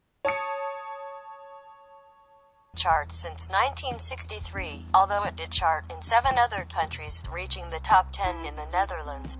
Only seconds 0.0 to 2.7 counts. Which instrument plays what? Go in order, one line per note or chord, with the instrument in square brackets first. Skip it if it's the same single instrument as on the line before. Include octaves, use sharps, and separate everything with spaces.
[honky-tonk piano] C#5 A5 D#6 C#7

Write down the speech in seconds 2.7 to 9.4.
charts since 1963, although it did chart in seven other countries, reaching the top 10 in the Netherlands,